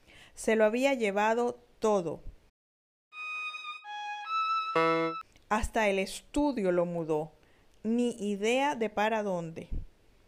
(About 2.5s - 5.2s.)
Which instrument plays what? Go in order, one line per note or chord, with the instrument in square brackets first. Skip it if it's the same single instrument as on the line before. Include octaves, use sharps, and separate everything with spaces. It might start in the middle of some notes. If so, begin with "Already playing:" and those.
[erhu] D#6
G#5
E6
[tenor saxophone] E3 [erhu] E6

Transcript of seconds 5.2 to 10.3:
hasta el estudio lo mudó, ni idea de para dónde.